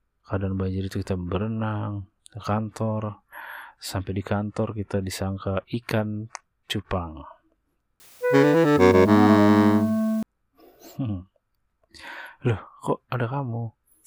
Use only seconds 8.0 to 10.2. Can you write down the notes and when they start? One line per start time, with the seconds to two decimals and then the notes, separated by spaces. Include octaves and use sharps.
8.23 B4
8.33 C#3
8.44 D3
8.54 E3
8.64 D3 A4
8.78 F#2 B3
8.92 F#2 G#3
9.06 G#2 A3
9.17 B3
9.28 A3
9.38 G#3
9.49 A3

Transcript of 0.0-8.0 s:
keadaan banjir itu kita berenang ke kantor. Sampai di kantor kita disangka ikan cupang.